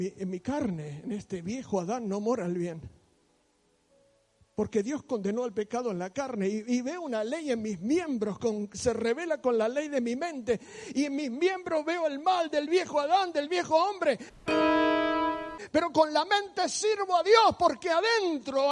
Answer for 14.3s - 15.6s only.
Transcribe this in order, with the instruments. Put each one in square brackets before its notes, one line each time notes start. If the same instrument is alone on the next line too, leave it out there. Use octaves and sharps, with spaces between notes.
[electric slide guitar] D#4 G#4 A#4 [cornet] E4 [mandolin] D#5 A#5